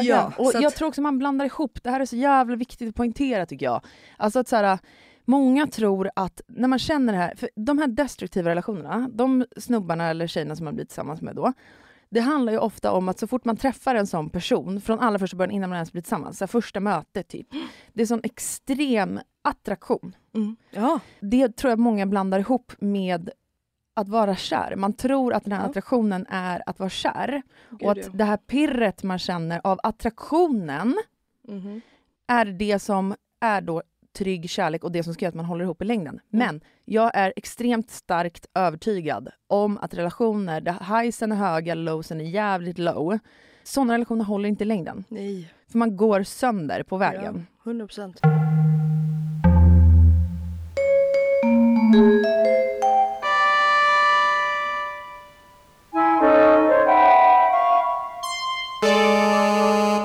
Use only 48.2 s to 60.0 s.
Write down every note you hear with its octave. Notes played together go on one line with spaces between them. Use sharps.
D#3
E2 F3
C#5
C#5
A#3
A3
G#4
E5
C5
G5
D5 B5
E4 G#5 C6
C#4 D#4 A4
C5 C#5
E5 F#5 G5 B5
F5 C#6
C6
G#3 A4 D5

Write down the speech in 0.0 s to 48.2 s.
ja, och jag att- tror också man blandar ihop, det här är så jävla viktigt att poängtera tycker jag. Alltså att så här, många tror att när man känner det här, för de här destruktiva relationerna, de snubbarna eller tjejerna som man blir tillsammans med då, det handlar ju ofta om att så fort man träffar en sån person, från allra första början innan man ens blir tillsammans, så här, första mötet typ, det är sån extrem attraktion. Ja. Det tror jag många blandar ihop med att vara kär. Man tror att den här attraktionen är att vara kär. och att ja. det här pirret man känner av attraktionen Mhm. är det som är då trygg kärlek och det som ska göra att man håller ihop i längden. Men jag är extremt starkt övertygad om att relationer där highsen är höga, lowsen är jävligt low, sådana relationer håller inte i längden. Nej. För man går sönder på vägen. Ja, 100 procent.